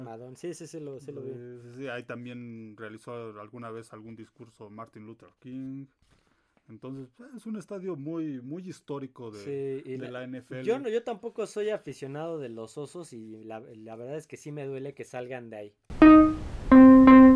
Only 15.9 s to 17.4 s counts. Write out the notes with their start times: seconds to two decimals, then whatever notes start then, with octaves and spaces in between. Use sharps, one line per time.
16.02 D#4
16.72 C4
17.07 C4